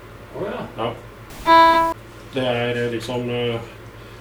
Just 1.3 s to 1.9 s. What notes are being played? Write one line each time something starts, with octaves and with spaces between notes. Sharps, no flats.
E4